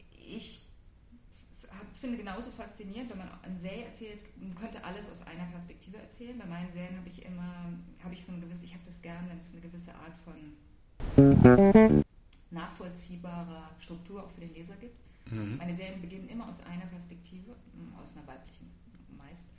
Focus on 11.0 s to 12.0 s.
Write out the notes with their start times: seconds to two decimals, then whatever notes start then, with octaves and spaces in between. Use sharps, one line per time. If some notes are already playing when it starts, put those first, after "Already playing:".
11.18 C#3
11.31 D#1
11.44 B2
11.58 G3
11.75 A3
11.90 D2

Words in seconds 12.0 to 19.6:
nachvollziehbarer Struktur auch für den Leser gibt. Mhm. Meine Serien beginnen immer aus einer Perspektive, aus einer weiblichen meist.